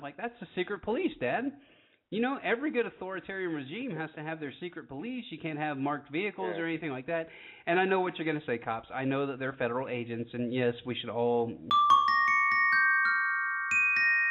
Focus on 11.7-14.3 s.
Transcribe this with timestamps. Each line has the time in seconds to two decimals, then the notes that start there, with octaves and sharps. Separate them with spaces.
11.71 D6
11.90 C#6
12.08 A#6
12.28 C#7
12.52 A#6
12.72 G6
13.05 F6
13.71 D#7
13.96 A#6